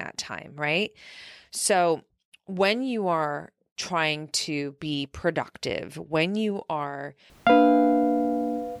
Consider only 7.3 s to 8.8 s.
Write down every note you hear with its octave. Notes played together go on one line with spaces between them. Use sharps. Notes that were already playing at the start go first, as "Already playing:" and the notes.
A#3 D4 B4 F5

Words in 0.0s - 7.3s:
that time, right? So, when you are trying to be productive, when you are,